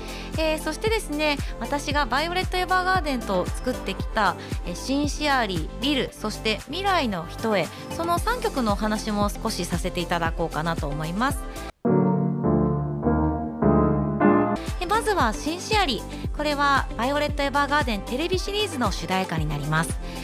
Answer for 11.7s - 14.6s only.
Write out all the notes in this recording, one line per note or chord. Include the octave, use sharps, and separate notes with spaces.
D3 F#3 A#3
D2 D3 F3
D#2 D#3 A#3
D2 D3 F3 G#3 D#4
A#2 G#3 D4 F4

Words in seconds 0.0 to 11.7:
えー、そしてですね私がバイオレット・エヴァーガーデンと作ってきた「えシンシアリー」「ビル」そして「未来の人へ」その3曲のお話も少しさせていただこうかなと思います。